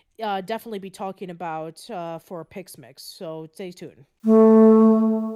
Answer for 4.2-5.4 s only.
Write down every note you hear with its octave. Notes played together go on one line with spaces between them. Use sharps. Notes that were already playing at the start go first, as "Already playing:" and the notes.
A3